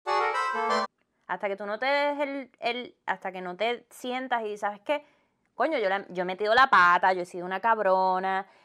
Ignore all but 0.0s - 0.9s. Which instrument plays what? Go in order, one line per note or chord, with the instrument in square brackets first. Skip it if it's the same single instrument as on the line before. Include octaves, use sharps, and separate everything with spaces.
[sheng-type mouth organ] F#4 G#4 D5 F#5 A5
A4 A#4
C5 B5 E6
A#3 A4
A3 B4 D5 G5 C6 D6